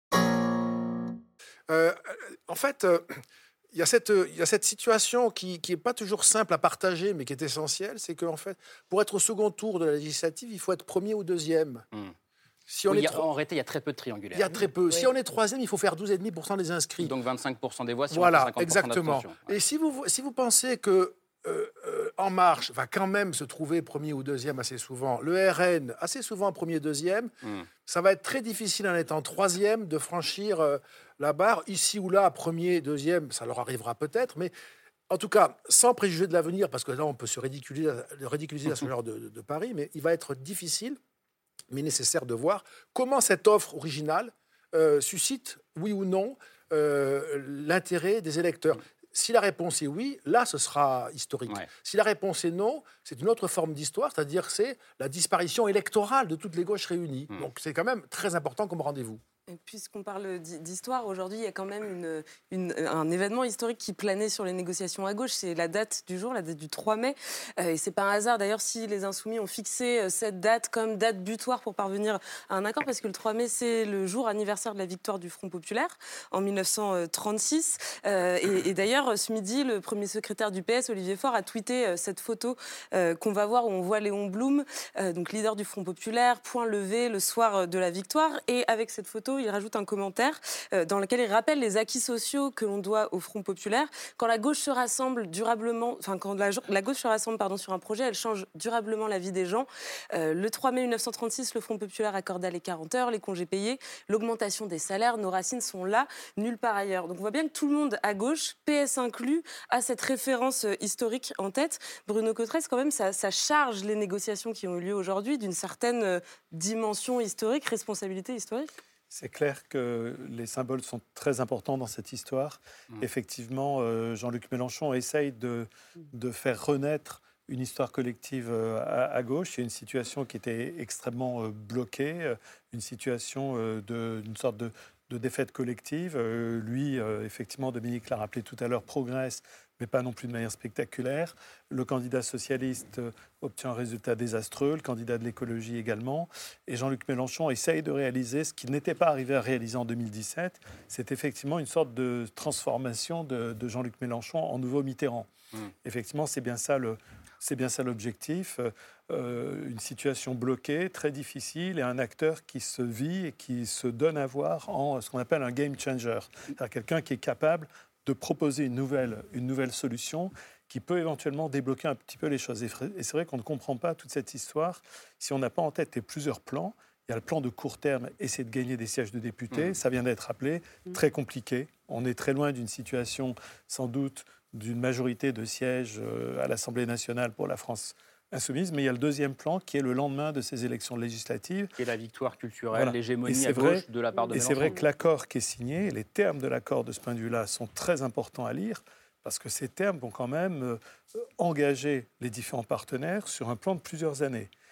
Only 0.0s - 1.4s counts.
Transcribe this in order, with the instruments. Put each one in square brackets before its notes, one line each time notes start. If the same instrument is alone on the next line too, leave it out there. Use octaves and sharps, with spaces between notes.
[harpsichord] A#1 G#4 A#4 C#5 B5 D6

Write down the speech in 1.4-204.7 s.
Euh, en fait, euh, il y, a cette, il y a cette situation qui n'est pas toujours simple à partager, mais qui est essentielle, c'est qu'en fait, pour être au second tour de la législative, il faut être premier ou deuxième. Hmm. Si on Oui, est a- tro- En réalité, il y a très peu de triangulaires. il y a très peu. Si on est troisième, il faut faire 12,5% des inscrits. Donc 25% des voix sur Voilà, 50% exactement. d'abstention. Ouais. Et si vous, si vous pensez que euh, euh, En Marche va quand même se trouver premier ou deuxième assez souvent, le RN assez souvent premier, deuxième, Hmm. ça va être très difficile en étant troisième de franchir euh, la barre. Ici ou là, premier, deuxième, ça leur arrivera peut-être, mais en tout cas, sans préjuger de l'avenir, parce que là, on peut se ridiculiser, ridiculiser à ce genre de, de- de pari, mais il va être difficile, mais nécessaire de voir comment cette offre originale euh, suscite, oui ou non, euh, l'intérêt des électeurs. Si la réponse est oui, là, ce sera historique. Ouais. Si la réponse est non, c'est une autre forme d'histoire, c'est-à-dire c'est la disparition électorale de toutes les gauches réunies. Hmm. Donc c'est quand même très important comme rendez-vous. Puisqu'on parle d'histoire, aujourd'hui, il y a quand même un événement historique qui planait sur les négociations à gauche. C'est la date du jour, la date du 3 mai. Euh, et c'est pas un hasard, d'ailleurs, si les Insoumis ont fixé euh, cette date comme date butoir pour parvenir à un accord, parce que le 3 mai, c'est le jour anniversaire de la victoire du Front populaire en 1936. Euh, et, et d'ailleurs, ce midi, le premier secrétaire du PS, Olivier Faure, a tweeté cette photo qu'on va voir où on voit Léon Blum, donc leader du Front populaire, point levé le soir de la victoire. Et avec cette photo, il rajoute un commentaire euh, dans lequel il rappelle les acquis sociaux que l'on doit au Front populaire. Quand la gauche se rassemble durablement, enfin quand la, gauche se rassemble sur un projet, elle change durablement la vie des gens. Euh, le 3 mai 1936, le Front populaire accorda les 40 heures, les congés payés, l'augmentation des salaires. Nos racines sont là, nulle part ailleurs. Donc on voit bien que tout le monde à gauche, PS inclus, a cette référence euh, historique en tête. Bruno Cotresse, quand même, ça, ça charge les négociations qui ont eu lieu aujourd'hui d'une certaine dimension historique, responsabilité historique? C'est clair que les symboles sont très importants dans cette histoire. Mmh. Effectivement, euh, Jean-Luc Mélenchon essaye de, de, faire renaître une histoire collective euh, à, gauche. Il y a une situation qui était extrêmement euh, bloquée, une situation d'une sorte de, de défaite collective. lui, effectivement, Dominique l'a rappelé tout à l'heure, progresse mais pas non plus de manière spectaculaire. Le candidat socialiste euh, obtient un résultat désastreux, le candidat de l'écologie également. Et Jean-Luc Mélenchon essaye de réaliser ce qu'il n'était pas arrivé à réaliser en 2017. C'est effectivement une sorte de transformation de, Jean-Luc Mélenchon en nouveau Mitterrand. Mmh. Effectivement, c'est bien ça le, c'est bien ça l'objectif. Euh, une situation bloquée, très difficile, et un acteur qui se vit et qui se donne à voir en ce qu'on appelle un game changer. C'est-à-dire quelqu'un qui est capable de proposer une nouvelle, une nouvelle solution qui peut éventuellement débloquer un petit peu les choses. Et c'est vrai qu'on ne comprend pas toute cette histoire si on n'a pas en tête les plusieurs plans. Il y a le plan de court terme, essayer de gagner des sièges de députés. Mmh. Ça vient d'être rappelé, mmh. très compliqué. On est très loin d'une situation, sans doute, d'une majorité de sièges euh, à l'Assemblée nationale pour la France insoumise, mais il y a le deuxième plan qui est le lendemain de ces élections législatives. Qui est la victoire culturelle, l'hégémonie à gauche de la part de Et c'est vrai que l'accord qui est signé, les termes de l'accord de ce point de vue-là sont très importants à lire, parce que ces termes vont quand même euh, engager les différents partenaires sur un plan de plusieurs années.